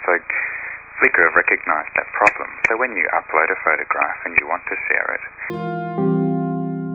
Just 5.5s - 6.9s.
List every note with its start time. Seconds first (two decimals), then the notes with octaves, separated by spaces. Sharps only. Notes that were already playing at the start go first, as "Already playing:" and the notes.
Already playing: F2 E3 G#3 E4 F4 A#4
5.98 E3 G3 C4 G4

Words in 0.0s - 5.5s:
So Flickr have recognised that problem. So when you upload a photograph and you want to share it,